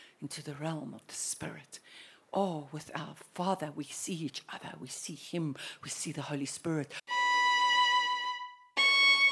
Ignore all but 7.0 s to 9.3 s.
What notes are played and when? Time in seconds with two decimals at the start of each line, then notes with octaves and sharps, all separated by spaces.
7.10 B5
8.78 C#6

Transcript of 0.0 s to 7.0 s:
into the realm of the Spirit Oh, with our Father, we see each other. We see Him. We see the Holy Spirit.